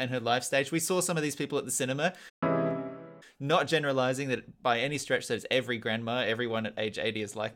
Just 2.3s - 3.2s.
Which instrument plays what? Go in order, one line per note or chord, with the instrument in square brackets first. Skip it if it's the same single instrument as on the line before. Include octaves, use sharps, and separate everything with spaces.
[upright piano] C3 E3 G#3 C#4 E4